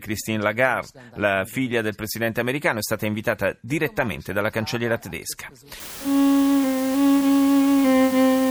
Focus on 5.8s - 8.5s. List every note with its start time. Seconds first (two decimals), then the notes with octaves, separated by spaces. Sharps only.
6.04 C#4
6.63 C4
6.94 C#4
7.24 C#4
7.84 C4
8.14 C4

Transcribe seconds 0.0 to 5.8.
Christine Lagarde. La figlia del presidente americano è stata invitata direttamente dalla cancelliera tedesca.